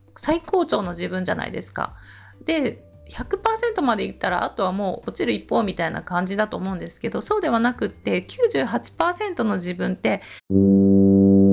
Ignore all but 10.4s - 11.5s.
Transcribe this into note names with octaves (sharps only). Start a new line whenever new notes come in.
G2